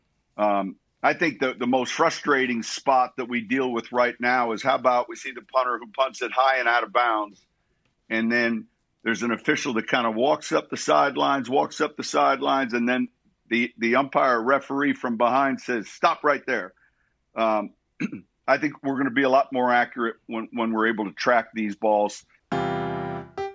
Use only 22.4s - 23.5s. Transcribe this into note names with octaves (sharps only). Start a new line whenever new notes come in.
E2 C3 E3 G3 F4
G4